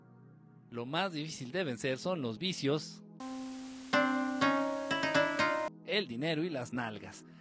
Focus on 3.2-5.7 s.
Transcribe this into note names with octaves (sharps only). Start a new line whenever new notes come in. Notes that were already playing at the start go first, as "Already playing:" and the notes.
Already playing: C4
C4 D4
C#4 D#4
E4
D#4
D4 E4
D#4 F4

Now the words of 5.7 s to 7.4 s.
el dinero y las nalgas.